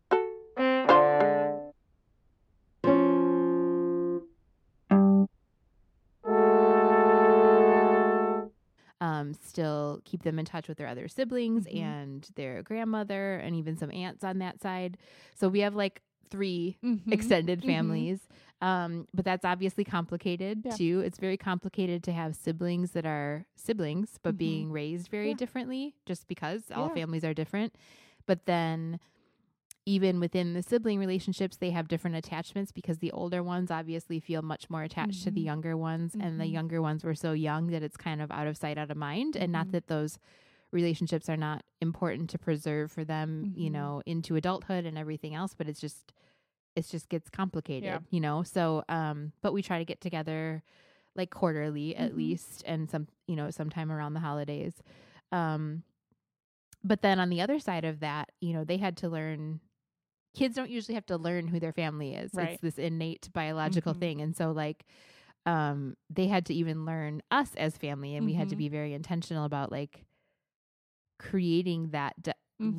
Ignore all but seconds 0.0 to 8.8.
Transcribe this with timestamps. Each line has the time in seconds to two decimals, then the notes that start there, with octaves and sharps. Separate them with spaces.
0.11 F#4 A4
0.58 C4
0.89 D3 D4 F4 C5
1.20 G#3
2.84 F3 C#4
4.91 G2
6.26 G#3 A3 F#4 A4